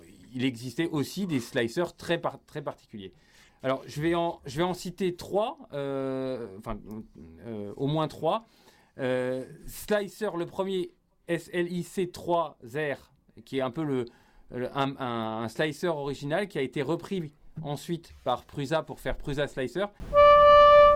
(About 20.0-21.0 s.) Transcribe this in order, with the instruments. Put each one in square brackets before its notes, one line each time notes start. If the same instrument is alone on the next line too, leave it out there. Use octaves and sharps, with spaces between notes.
[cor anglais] D5